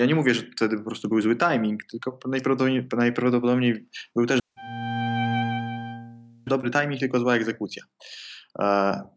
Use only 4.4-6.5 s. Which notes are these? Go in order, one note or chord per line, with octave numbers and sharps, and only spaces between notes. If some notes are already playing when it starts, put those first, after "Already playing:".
A#2 G5